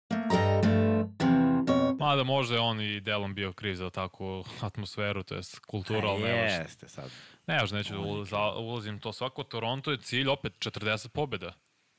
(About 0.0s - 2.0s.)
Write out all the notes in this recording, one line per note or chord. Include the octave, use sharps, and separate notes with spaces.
A3 A#3
G2 G3 A4 D#5 A#5
G2 F3 A3
E2 C3 E3 F3
F2 B2 C#5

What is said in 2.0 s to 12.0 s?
Mada možda je on i delom bio kriv za takvu atmosferu, to je kultura, ali ne. Jeste sad. Ne, još neću da ulazim to. Svako Toronto je cilj opet 40 pobjeda.